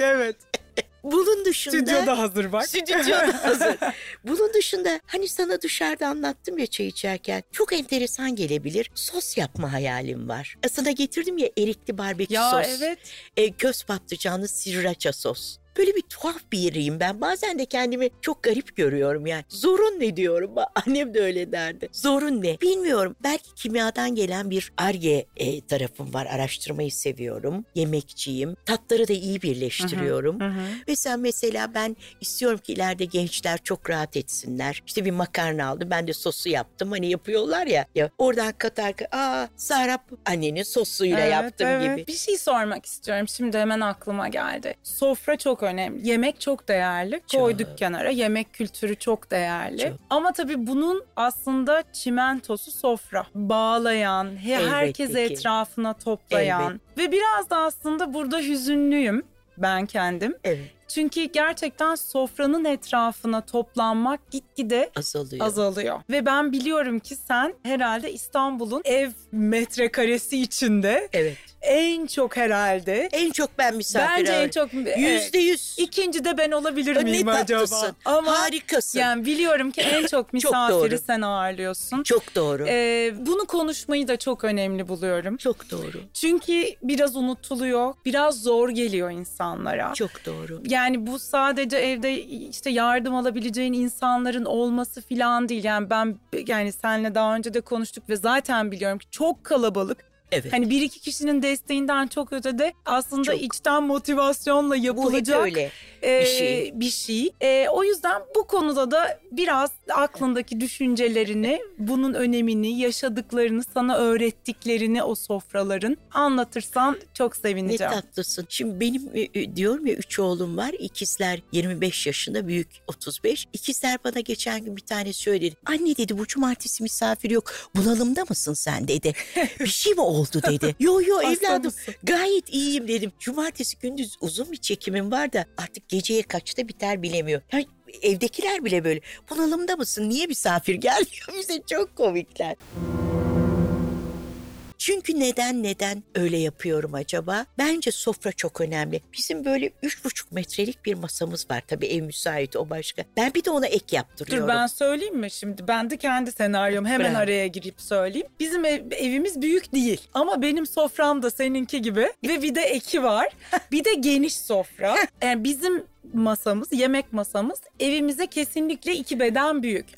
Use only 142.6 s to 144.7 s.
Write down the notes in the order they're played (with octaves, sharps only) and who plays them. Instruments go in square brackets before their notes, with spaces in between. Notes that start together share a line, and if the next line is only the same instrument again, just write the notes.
[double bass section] B1 E2 G2 B2 F3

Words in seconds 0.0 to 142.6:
evet. Bunun dışında. Stüdyoda hazır bak. Stüdyoda hazır. Bunun dışında hani sana dışarıda anlattım ya çay içerken çok enteresan gelebilir. Sos yapma hayalim var. Sana getirdim ya erikli barbekü ya sos. evet. E, köz patlıcanlı sriracha sos. Böyle bir tuhaf bir yeriyim ben. Bazen de kendimi çok garip görüyorum yani. Zorun ne diyorum. Annem de öyle derdi. Zorun ne? Bilmiyorum. Belki kimyadan gelen bir arge e, tarafım var. Araştırmayı seviyorum. Yemekçiyim. Tatları da iyi birleştiriyorum. Hı hı. Mesela mesela ben istiyorum ki ileride gençler çok rahat etsinler. İşte bir makarna aldım. Ben de sosu yaptım. Hani yapıyorlar ya. ya oradan katar aa Sarap annenin sosuyla Evet, yaptım evet. gibi. Bir şey sormak istiyorum. Şimdi hemen aklıma geldi. Sofra çok önemli. Yemek çok değerli. Çok. Koyduk kenara. Yemek kültürü çok değerli. Çok. Ama tabii bunun aslında çimentosu sofra. Bağlayan, Elbette herkesi ki. etrafına toplayan. Ve biraz da aslında burada hüzünlüyüm ben kendim. Evet Çünkü gerçekten sofranın etrafına toplanmak gitgide azalıyor. azalıyor. Ve ben biliyorum ki sen herhalde İstanbul'un ev metrekaresi içinde Evet. en çok herhalde En çok ben misafir bence en çok Yüzde yüz. ikinci de ben olabilir Ne miyim tatlısın. acaba? Ama Harikasın. yani biliyorum ki en çok misafiri doğru. sen ağırlıyorsun. Çok doğru. Ee, bunu konuşmayı da çok önemli buluyorum. çok doğru. Çünkü biraz unutuluyor, biraz zor geliyor insanlara. Çok doğru. Yani bu sadece evde işte yardım alabileceğin insanların olması filan değil. Yani ben yani seninle daha önce de konuştuk ve zaten biliyorum ki çok kalabalık. Evet. Hani bir iki kişinin desteğinden çok ötede aslında Çok. içten motivasyonla Bu yapılacak öyle. e, bir şey. bir şey. E, o yüzden bu konuda da biraz aklındaki düşüncelerini, bunun önemini, yaşadıklarını, sana öğrettiklerini o sofraların anlatırsan çok Ne sevineceğim. tatlısın. Şimdi benim e, e, diyorum ya üç oğlum var. İkizler 25 yaşında, büyük 35. İkizler bana geçen gün bir tane söyledi. Anne dedi bu cumartesi misafir yok. Bunalımda mısın sen dedi. bir şey mi oldu dedi. Yo yo evladım mısın? gayet iyiyim dedim. Cumartesi gündüz uzun bir çekimim var da artık geceye kaçta biter bilemiyor. Ya evdekiler bile böyle bunalımda mısın niye misafir gelmiyor bize çok komikler.